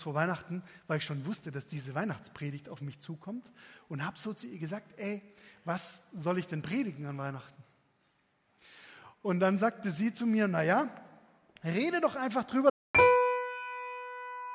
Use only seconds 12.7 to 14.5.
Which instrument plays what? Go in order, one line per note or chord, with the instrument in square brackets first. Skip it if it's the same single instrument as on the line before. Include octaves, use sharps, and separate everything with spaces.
[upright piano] B4 D7